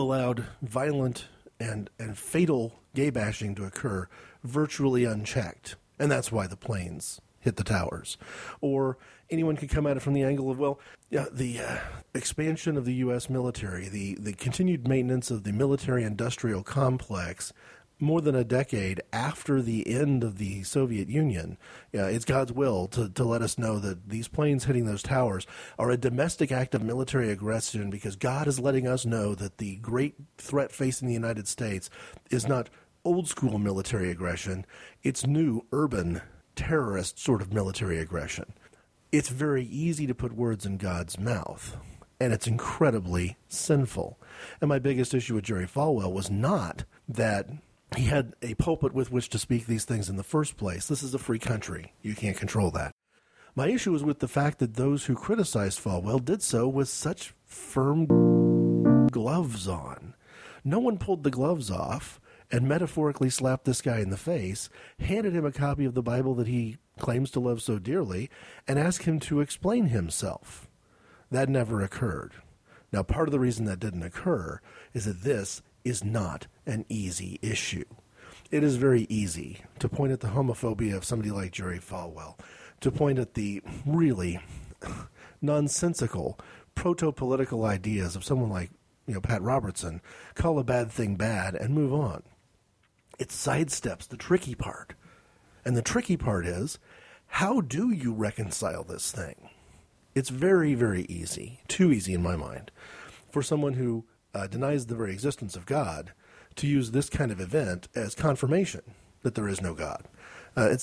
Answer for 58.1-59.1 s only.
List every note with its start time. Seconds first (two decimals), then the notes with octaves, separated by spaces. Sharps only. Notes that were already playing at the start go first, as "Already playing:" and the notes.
Already playing: A#2 F3 A#3 D4 F4 A#4
58.85 C3 A#3 D4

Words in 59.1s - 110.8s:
gloves on. No one pulled the gloves off and metaphorically slapped this guy in the face, handed him a copy of the Bible that he claims to love so dearly, and asked him to explain himself. That never occurred. Now, part of the reason that didn't occur is that this is not an easy issue it is very easy to point at the homophobia of somebody like Jerry Falwell, to point at the really nonsensical proto political ideas of someone like you know Pat Robertson, call a bad thing bad and move on. It sidesteps the tricky part. And the tricky part is how do you reconcile this thing? It's very, very easy, too easy in my mind, for someone who uh, denies the very existence of God to use this kind of event as confirmation that there is no God. Uh, it's